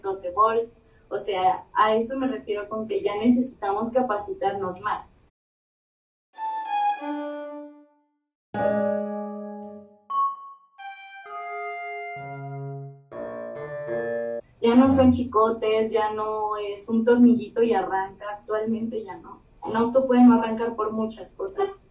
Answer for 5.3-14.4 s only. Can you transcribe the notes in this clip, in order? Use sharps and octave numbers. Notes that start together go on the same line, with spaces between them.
A5
G#5
D4
G#3 D5 D#5 G#5
C#6
G5
G#4 F5
C#3
A#1
D3
A#2